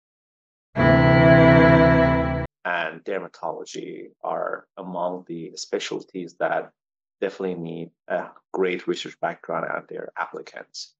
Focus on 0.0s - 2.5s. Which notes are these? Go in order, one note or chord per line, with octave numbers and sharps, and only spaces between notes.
D2 C3 E3 E4